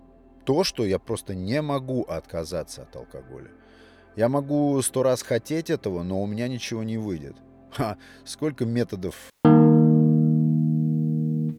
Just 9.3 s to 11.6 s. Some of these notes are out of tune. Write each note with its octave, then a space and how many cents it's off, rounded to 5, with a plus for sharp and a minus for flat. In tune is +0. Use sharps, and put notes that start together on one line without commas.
D#3 +0 G3 +0 A#3 +0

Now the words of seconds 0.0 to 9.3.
То, что я просто не могу отказаться от алкоголя. Я могу сто раз хотеть этого, но у меня ничего не выйдет. Ха, сколько методов,